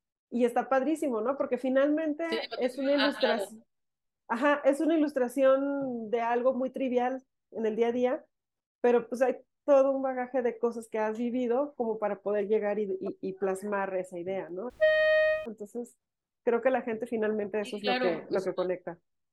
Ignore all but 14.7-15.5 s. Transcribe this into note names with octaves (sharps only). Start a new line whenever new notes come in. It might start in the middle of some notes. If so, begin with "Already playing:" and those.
D#5